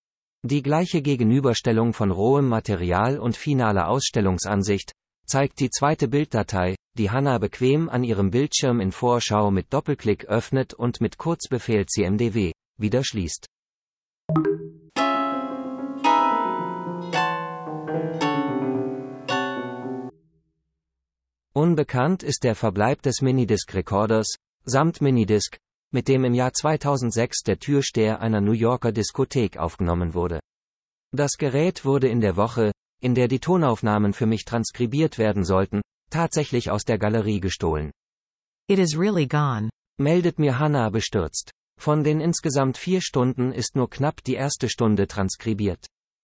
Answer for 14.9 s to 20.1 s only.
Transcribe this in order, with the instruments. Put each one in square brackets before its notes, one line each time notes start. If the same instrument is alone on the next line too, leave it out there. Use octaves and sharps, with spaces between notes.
[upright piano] C#4 [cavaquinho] F4 G#4 C#5 E5
[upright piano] C#4
C4
C4
C4
C#4
[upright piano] C#4 [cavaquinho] D#4 G#4 B4 E5
[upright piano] C4
A#3
F#3
F3
F3
[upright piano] E3 [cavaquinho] C#5 F#5 A5 C6
[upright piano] D#3
D#3
E3
[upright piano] D3 [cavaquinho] A4 C#5 F#5
[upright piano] C#3
C3
C3
C3
[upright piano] C3 [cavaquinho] C#5 F#5 A5
[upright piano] B2
C3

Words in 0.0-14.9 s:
Die gleiche Gegenüberstellung von rohem Material und finaler Ausstellungsansicht, zeigt die zweite Bilddatei, die Hannah bequem an ihrem Bildschirm in Vorschau mit Doppelklick öffnet und mit Kurzbefehl CMDW wieder schließt.